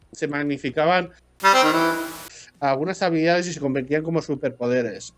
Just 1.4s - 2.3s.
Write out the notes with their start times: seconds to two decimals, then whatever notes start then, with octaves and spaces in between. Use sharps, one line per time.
1.44 G3
1.53 C4
1.63 D#3
1.72 E3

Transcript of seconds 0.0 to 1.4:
se magnificaban